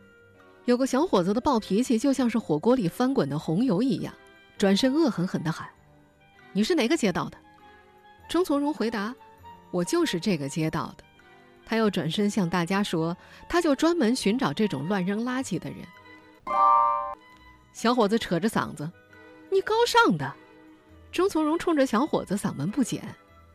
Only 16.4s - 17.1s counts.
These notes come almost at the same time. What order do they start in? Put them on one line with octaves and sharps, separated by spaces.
C6 D5 G5 A#5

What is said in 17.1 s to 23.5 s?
小伙子扯着嗓子：“你高尚的！”钟从容冲着小伙子嗓门不减。